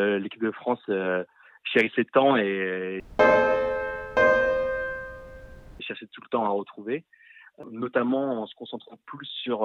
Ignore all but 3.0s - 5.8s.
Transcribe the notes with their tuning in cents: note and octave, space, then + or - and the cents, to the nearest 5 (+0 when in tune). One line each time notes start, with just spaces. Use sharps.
A4 -30 C5 +0 D#5 -45
C5 +0 D#5 -30